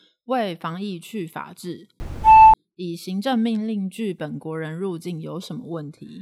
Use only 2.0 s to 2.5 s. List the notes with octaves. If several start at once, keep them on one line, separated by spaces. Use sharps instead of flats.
A5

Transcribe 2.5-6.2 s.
以行政命令拒本国人入境有什么问题？